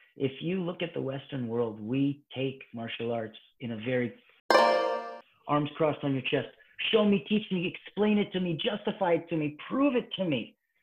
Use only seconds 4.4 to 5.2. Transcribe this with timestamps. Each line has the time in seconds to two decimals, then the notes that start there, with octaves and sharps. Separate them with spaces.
4.50 C5
4.54 D5
4.58 A#3